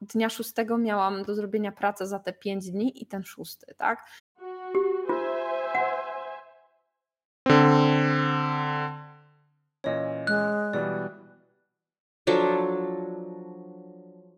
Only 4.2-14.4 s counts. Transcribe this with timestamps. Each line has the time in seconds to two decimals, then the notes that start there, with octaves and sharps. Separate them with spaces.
4.40 F#4
4.75 G4
5.09 F4 C5 E5 G#5
5.75 F#5
7.46 D3 C4
9.84 A#2 E3 C#4 C#5 D#5
10.27 G#3 F#6
10.73 B2 E3 G3 D5
12.27 F3 F#3 D4 A4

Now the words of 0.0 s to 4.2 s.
dnia szóstego miałam do zrobienia pracę za te pięć dni i ten szósty, tak?